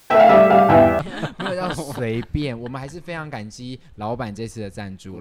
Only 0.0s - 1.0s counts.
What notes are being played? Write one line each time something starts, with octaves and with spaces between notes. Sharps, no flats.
A3 E5 G5
F5
G3 E5
G3 F5
E2 E5 G5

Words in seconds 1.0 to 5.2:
没有要随便。我们还是非常感激老板这次的赞助。